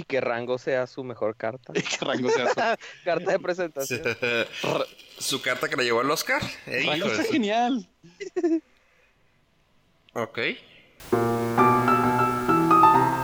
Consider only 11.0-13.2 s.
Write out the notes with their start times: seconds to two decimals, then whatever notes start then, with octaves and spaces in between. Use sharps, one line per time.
11.12 A#2
11.58 B2 D6
11.88 E6
12.03 B2
12.19 E6
12.48 E3 E6
12.71 D#6
12.83 A5
12.94 C3 A#5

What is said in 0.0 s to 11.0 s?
que Rango sea su mejor carta. Y que Rango sea su- Carta de presentación. Su carta que le llevó al Oscar. Eh, Rango está genial. Ok.